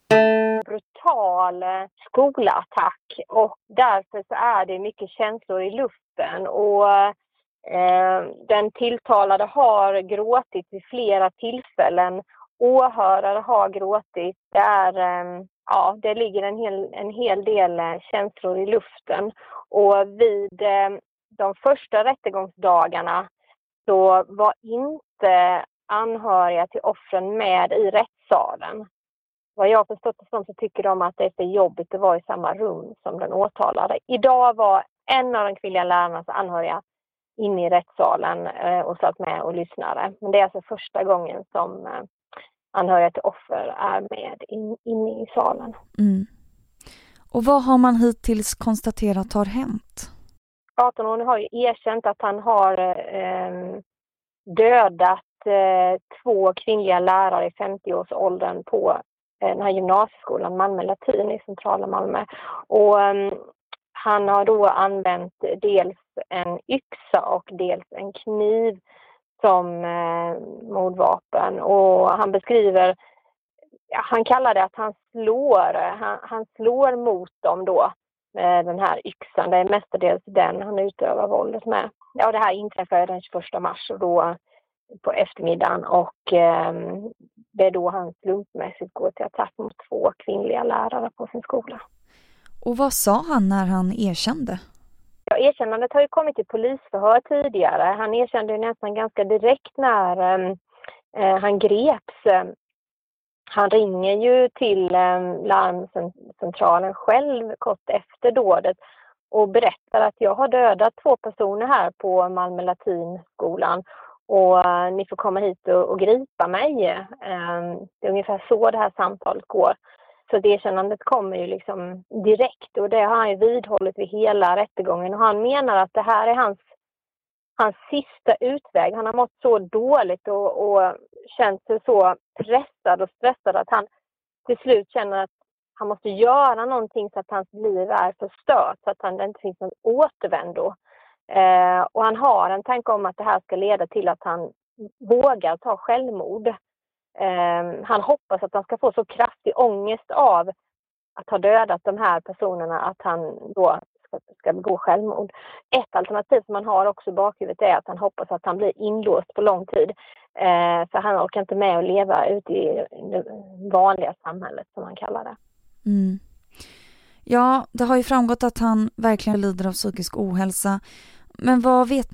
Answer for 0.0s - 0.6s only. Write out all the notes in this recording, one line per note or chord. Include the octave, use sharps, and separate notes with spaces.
A3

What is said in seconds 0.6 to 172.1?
brutal eh, skolattack och därför så är det mycket känslor i luften och eh, den tilltalade har gråtit vid flera tillfällen. Åhörare har gråtit. Det, är, ja, det ligger en hel, en hel del eh, känslor i luften och vid eh, de första rättegångsdagarna så var inte anhöriga till offren med i rättssalen. Vad jag har förstått det som så tycker de att det är för jobbigt att vara i samma rum som den åtalade. Idag var en av de kvinnliga lärarnas anhöriga inne i rättssalen eh, och satt med och lyssnade. Men det är alltså första gången som eh, anhöriga till offer är med inne i salen. Mm. Och vad har man hittills konstaterat har hänt? 18-åringen har ju erkänt att han har eh, dödat eh, två kvinnliga lärare i 50-årsåldern på eh, den här gymnasieskolan, Malmö Latin i centrala Malmö. Och, ehm, han har då använt dels en yxa och dels en kniv som eh, mordvapen. Och han beskriver, han kallar det att han slår, eh, han, han slår mot dem då den här yxan. Det är mestadels den han utövar våldet med. Ja, det här inträffade den 21 mars och då på eftermiddagen och eh, det är då han slumpmässigt går till attack mot två kvinnliga lärare på sin skola. Och vad sa han när han erkände? Ja, erkännandet har ju kommit i polisförhör tidigare. Han erkände nästan ganska direkt när ehm, eh, han greps. Han ringer ju till eh, larmcentralen själv kort efter dådet och berättar att jag har dödat två personer här på Malmö Latinskolan och eh, ni får komma hit och, och gripa mig. Eh, det är ungefär så det här samtalet går. Så det erkännandet kommer ju liksom direkt och det har han ju vidhållit vid hela rättegången och han menar att det här är hans hans sista utväg. Han har mått så dåligt och, och känt sig så pressad och stressad att han till slut känner att han måste göra någonting så att hans liv är förstört, så att han, det inte finns någon återvändo. Eh, och han har en tanke om att det här ska leda till att han vågar ta självmord. Eh, han hoppas att han ska få så kraftig ångest av att ha dödat de här personerna att han då ska, ska begå självmord. Ett alternativ som man har också i bakhuvudet är att han hoppas att han blir inlåst på lång tid. Eh, för han orkar inte med att leva ute i det vanliga samhället som han kallar det. Mm. Ja, det har ju framgått att han verkligen lider av psykisk ohälsa. Men vad vet